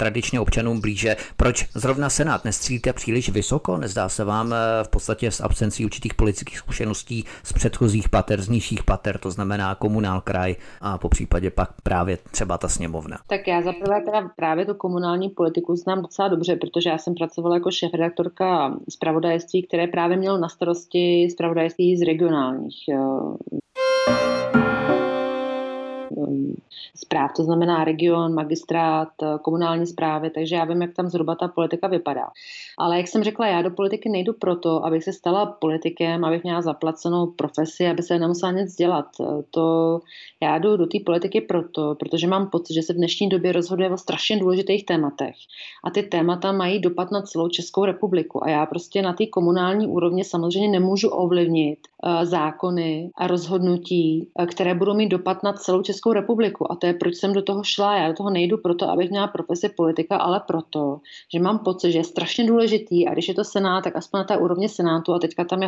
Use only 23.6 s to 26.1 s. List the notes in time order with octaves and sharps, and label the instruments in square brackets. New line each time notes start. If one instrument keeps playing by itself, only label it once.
[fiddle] C5 F6
[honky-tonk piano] B1 D5
[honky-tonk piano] D2 A#2 F6 [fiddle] C4
[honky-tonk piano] D4 F#4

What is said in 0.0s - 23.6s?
tradičně občanům blíže? Proč zrovna Senát? Nestřílíte příliš vysoko? Nezdá se vám eh, v podstatě s absencí určitých politických zkušeností z předchozích pater, z nižších pater, to znamená komunál, kraj a po případě pak právě třeba ta sněmovna? Tak já zaprvé teda právě tu komunální politiku znám docela dobře, protože já jsem pracovala jako šéf-redaktorka zpravodajství, které právě mělo na starosti zpravodajství z regionálních